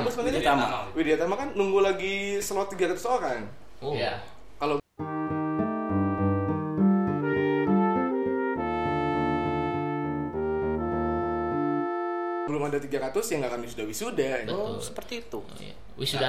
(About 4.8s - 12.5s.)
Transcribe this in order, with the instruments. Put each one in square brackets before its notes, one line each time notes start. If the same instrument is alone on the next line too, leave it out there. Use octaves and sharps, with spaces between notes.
[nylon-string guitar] D#3 [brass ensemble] D#4 G4
[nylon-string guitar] D#3
A3
G2
G2
D#3
[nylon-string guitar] G3 [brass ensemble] F4 A4
[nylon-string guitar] D3
[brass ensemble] G4 A#4
[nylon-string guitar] D3
[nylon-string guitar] G3 [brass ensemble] F4 A4
[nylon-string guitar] C4
[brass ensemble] G4 A#4
[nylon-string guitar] C4
[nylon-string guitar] D#2 [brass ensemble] F4 A4
[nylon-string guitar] D3
D#2
D3
D3
D#2
[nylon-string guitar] D#2 [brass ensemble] G4 A#4
[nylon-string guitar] D#2
[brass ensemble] F4 A4
[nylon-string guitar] D#2
D#2
D3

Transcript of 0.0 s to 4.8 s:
kampus mana Widya? Tama. Widya Tama kan nunggu lagi slot 300 orang. Oh. Iya. Kalau